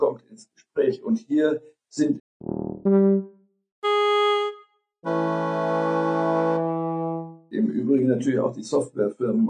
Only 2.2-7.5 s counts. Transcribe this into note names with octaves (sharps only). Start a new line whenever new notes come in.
D#1
G3
G#4
E3 A3 C#4 B4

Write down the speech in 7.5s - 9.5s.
im Übrigen natürlich auch die Softwarefirmen